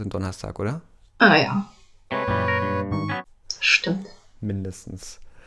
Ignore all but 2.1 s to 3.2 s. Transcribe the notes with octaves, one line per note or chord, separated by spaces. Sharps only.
C3 G#3 A3 B4 C#5
F#2 A#2 E3 G3
A#4
G2
G#2 D#3 C#6
F#3 B3 C#4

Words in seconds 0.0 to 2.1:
sind Donnerstag, oder? Ah ja,